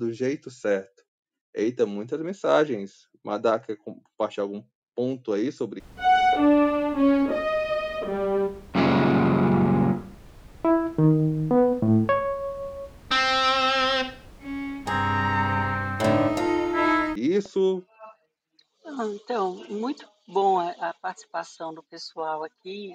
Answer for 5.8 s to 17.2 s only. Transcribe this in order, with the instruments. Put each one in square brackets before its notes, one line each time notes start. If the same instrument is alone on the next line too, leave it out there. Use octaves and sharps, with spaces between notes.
[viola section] F#5
D4
C#4
D#5
G3
[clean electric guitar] F#2 A#2 C#3 G3 G#3
[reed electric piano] E4
D#3
B3
A2
C#5
[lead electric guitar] C4
[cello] C#4
[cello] G2 C3 [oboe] C4 [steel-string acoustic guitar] G#4 [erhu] A#5
[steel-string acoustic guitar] A2 D3 [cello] D#4 [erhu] E5
[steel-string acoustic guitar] F4 [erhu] A4
[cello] D#4 [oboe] E4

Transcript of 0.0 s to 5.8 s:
do jeito certo. Eita, muitas mensagens. Madako, quer compartilhar algum ponto aí sobre